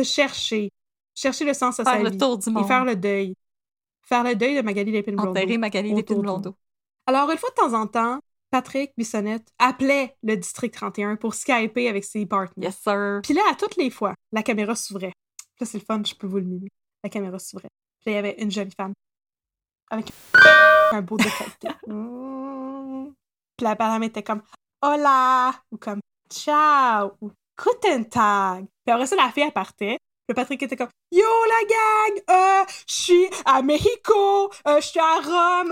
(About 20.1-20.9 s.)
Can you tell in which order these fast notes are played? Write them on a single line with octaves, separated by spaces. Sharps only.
F#6 G6 D6 D#5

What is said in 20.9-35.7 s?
un beau décolleté. Mm. Puis la madame était comme Hola! ou comme Ciao! ou Guten Tag! Puis après ça, la fille, elle partait. Puis Patrick était comme Yo la gang! Euh, je suis à Mexico! Euh, je suis à Rome!